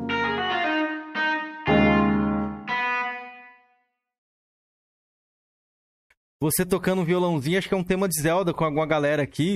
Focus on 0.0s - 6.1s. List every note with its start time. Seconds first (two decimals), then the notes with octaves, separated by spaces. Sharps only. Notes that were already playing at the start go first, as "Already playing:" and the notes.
Already playing: F2 C#3 F#3 A#3
0.11 A#4
0.24 G#4
0.38 F#4
0.51 F4
0.64 D#4
1.16 D#4
1.67 D#2 C#3 G#3 D#4 F4
2.69 B3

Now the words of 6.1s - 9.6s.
Você tocando um violãozinho, acho que é um tema de Zelda com alguma galera aqui